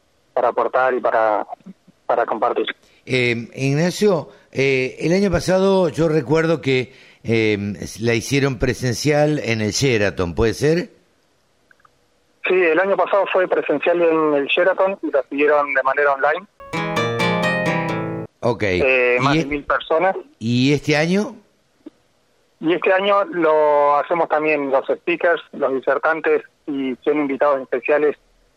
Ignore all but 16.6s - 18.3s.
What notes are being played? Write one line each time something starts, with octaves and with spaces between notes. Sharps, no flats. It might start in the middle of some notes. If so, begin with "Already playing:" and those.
Already playing: C#5
E3 G#3
A#2 D5
F3 G#3 D5
C3 D#5
E3 G3
A2